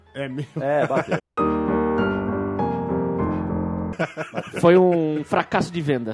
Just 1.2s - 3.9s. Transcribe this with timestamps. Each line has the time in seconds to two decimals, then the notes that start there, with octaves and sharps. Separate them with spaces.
1.37 D#2 D#3 G3 A#3 D#6
1.68 D#2 D#3 G3 A#3
1.98 G1 G2 G3 F6
2.28 G1 G2 G3
2.59 F2 C3 G3 A#3 G#5
2.89 F2 C3 G3 A#3
3.19 F1 F2 D#3 C6
3.49 F1 F2 D#3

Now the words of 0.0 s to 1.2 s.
É mesmo. É, bateu.